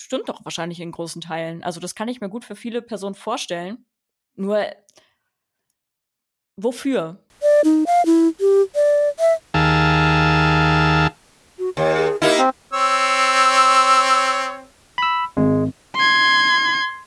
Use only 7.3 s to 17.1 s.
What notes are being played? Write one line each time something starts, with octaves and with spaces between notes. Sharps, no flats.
D5
D#4
F5
E4
G4
D5
E5
D#2 D#3 G#4 F5 A5 E6
F#4
D#2 C#5
G#4
A#3 D#4 E4 G4
C4
C4 C#5 E6
B5 E6
G#1 G#3
C6 G#6